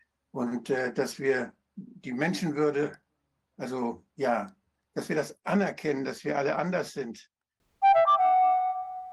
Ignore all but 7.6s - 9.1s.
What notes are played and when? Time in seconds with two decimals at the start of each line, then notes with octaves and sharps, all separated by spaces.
7.83 G5
7.94 E5
8.06 D6
8.18 F#5